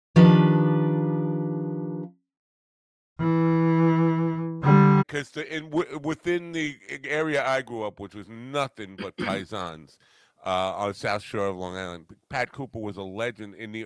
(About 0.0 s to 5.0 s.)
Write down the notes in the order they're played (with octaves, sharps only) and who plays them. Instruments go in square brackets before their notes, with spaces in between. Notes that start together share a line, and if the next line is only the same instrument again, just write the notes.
[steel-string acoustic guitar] D#3 F3 D4 G4 B4
[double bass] E3
D3 G3